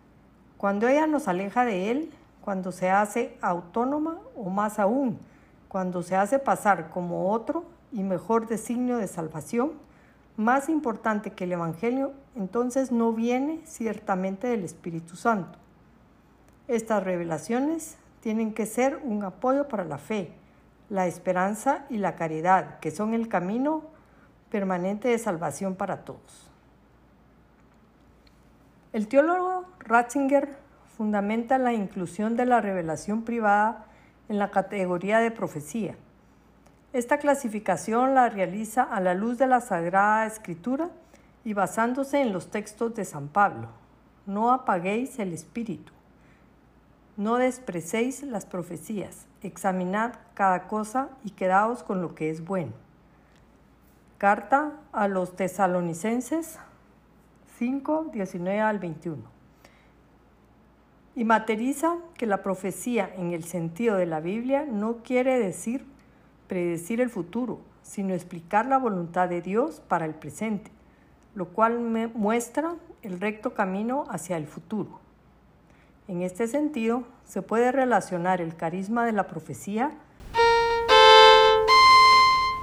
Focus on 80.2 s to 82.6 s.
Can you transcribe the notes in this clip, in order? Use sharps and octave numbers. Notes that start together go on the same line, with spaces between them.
A#4
A4 C5
C6